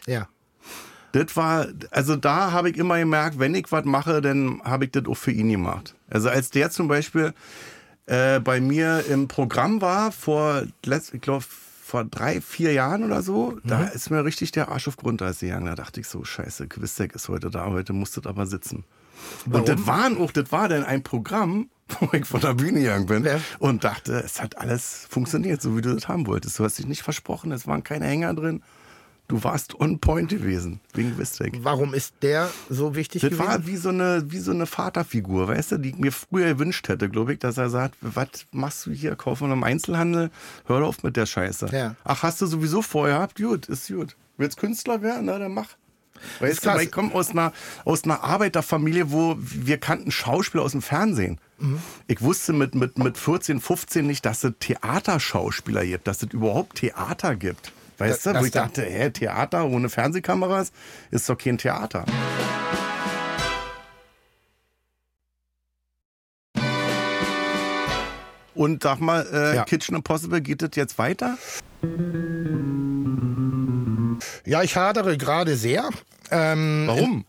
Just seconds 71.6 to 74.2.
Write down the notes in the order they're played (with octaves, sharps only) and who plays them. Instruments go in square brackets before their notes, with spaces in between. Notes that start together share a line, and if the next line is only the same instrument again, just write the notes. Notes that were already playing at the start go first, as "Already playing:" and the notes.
[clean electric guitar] E3
F3
E3
D#3
C3
C#3
C3
A#2
B2
C3
C3
B2
A2
A#2